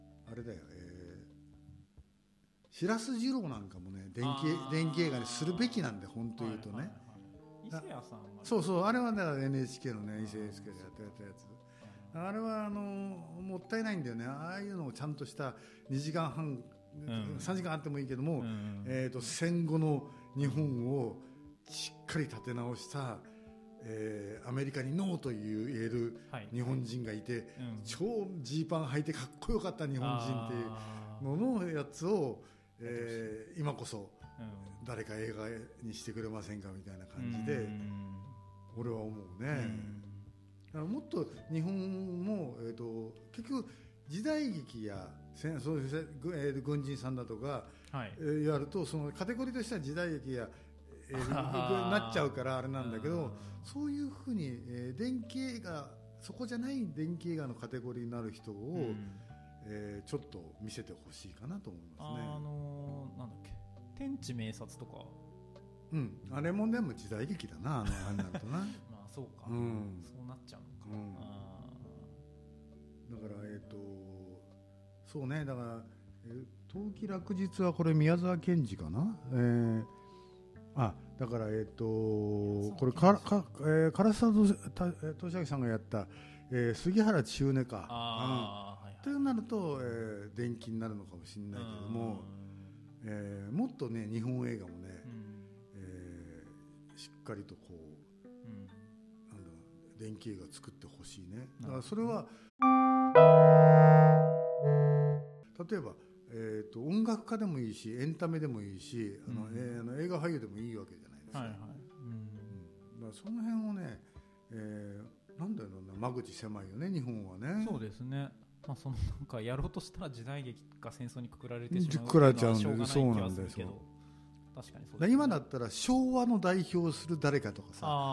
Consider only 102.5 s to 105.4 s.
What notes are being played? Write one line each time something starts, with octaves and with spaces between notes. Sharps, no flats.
C4 D6
D#3 B4 D#5 E5
D3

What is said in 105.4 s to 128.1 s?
例えば、えー、と音楽家でもいいしエンタメでもいいしあの、うん。えーあの映画俳優でもいいわけじゃないですか,、はいはい、うん。その辺をね、えーなんだろうな間口狭いよね日本はね。そうですね。まあそのなんかやろうとしたら時代劇が戦争にくくられてしまうくくられちゃうんだっていうない気がするけそうど確かにそうだから今だったら昭和の代表する誰かとかさ